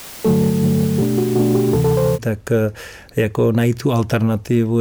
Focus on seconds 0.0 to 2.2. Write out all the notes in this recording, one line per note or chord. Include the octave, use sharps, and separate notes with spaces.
G2 D3 F#3 A3 A4
G2 D3 F#3 A3
B2 A3 D4 G4
F#4
B2 A3 D4 F#4
G4
D2 C3 E3 A4
A4
C5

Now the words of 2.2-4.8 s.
tak jako najít tu alternativu